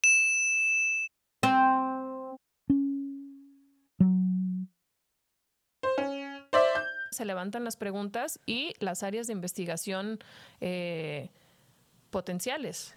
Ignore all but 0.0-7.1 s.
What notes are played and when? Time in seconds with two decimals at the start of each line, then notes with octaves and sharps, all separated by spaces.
0.04 E7
1.43 C4
2.70 C#4
4.00 F#3
5.83 C5
5.98 C#4
6.53 C5 D5 E5
6.75 G6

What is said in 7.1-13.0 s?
se levantan las preguntas y las áreas de investigación eh, potenciales.